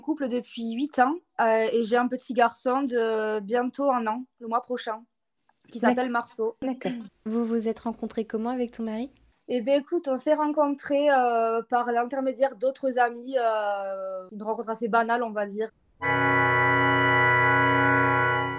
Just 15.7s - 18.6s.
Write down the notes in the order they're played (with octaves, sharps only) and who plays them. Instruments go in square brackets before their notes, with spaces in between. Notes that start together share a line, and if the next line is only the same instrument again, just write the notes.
[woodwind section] F#2 B2 D#3 C#4 B4 B5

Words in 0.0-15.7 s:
couple depuis 8 ans euh, et j'ai un petit garçon de bientôt un an, le mois prochain, qui s'appelle Marceau. D'accord. Vous vous êtes rencontrés comment avec ton mari? Eh bien, écoute, on s'est rencontrés euh, par l'intermédiaire d'autres amis. Euh, une rencontre assez banale, on va dire.